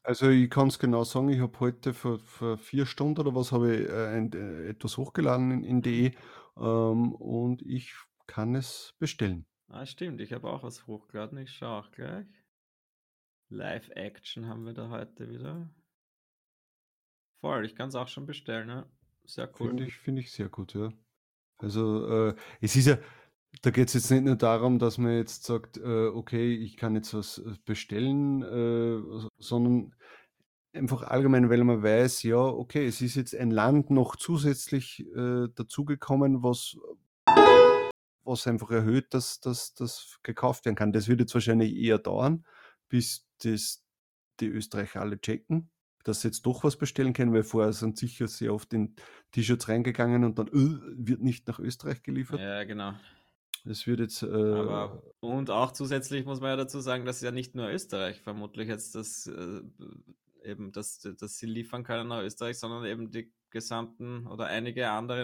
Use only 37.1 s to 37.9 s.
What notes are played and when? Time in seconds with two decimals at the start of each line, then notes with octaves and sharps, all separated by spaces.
37.27 A5
37.37 G#4
37.46 B4